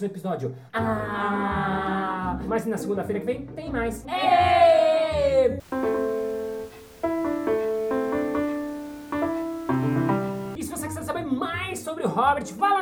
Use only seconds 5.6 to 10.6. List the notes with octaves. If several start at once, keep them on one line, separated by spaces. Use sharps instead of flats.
C4
A3
C4
E4
D4
A3
C4
D4
D4
D4
E4
C3
D3
E3
G3